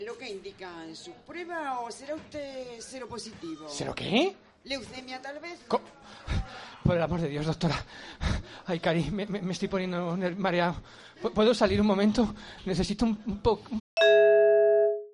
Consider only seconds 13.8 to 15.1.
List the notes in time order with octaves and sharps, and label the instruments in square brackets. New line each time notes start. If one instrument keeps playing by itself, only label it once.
[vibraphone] G#4 E5